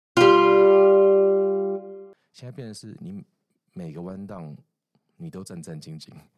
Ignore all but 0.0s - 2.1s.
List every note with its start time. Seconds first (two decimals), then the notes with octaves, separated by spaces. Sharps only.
0.17 G3 F4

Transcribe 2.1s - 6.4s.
现在变成是你每个弯道你都战战兢兢，